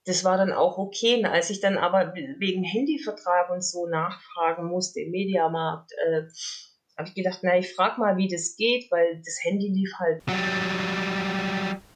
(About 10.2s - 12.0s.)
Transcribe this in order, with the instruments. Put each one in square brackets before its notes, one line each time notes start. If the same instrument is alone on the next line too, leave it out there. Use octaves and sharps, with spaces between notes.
[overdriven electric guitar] F#3 G3